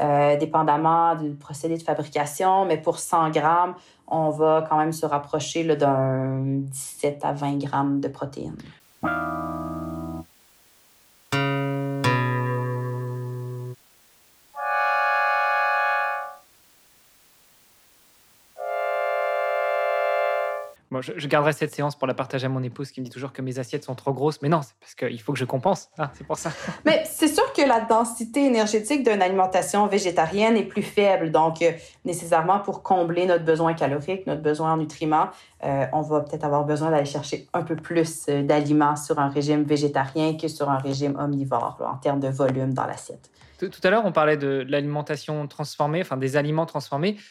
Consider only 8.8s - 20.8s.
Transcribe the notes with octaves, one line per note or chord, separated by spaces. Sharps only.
E2 D#4 E4 D5 F5
C#3
B2
C#5 D5 F5 F#5 G#5
G#4 C5 D5 E5 F5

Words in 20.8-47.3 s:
je, garderai cette séance pour la partager à mon épouse qui me dit toujours que mes assiettes sont trop grosses. Mais non, c'est parce qu'il faut que je compense. Ah, c'est pour ça. Mais c'est sûr que la densité énergétique d'une alimentation végétarienne est plus faible. Donc, euh, nécessairement, pour combler notre besoin calorique, notre besoin en nutriments, euh, on va peut-être avoir besoin d'aller chercher un peu plus euh, d'aliments sur un régime végétarien que sur un régime omnivore en termes de volume dans l'assiette. Tout à l'heure, on parlait de l'alimentation transformée, enfin des aliments transformés.